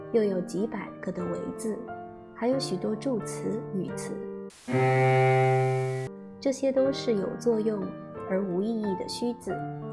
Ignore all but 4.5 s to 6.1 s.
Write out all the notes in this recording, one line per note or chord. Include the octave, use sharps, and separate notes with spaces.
C3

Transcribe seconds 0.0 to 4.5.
又有几百个的“为”字，还有许多助词、语词，